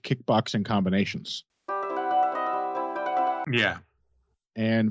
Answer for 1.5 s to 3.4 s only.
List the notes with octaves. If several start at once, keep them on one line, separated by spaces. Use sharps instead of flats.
G3 G4
E5
C4 E4
F#5
G3 F#5
E5
C4 E4 D#5
E5
G3
C4 E4
G3 G5
F#5
C4 E4 E5
F#5